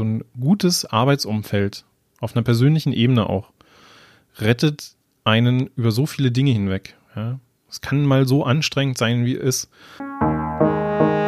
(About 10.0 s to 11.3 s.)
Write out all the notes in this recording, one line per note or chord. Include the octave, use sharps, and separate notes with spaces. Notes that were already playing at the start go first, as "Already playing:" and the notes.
Already playing: C#4
D#2
D#3 G#3
D#3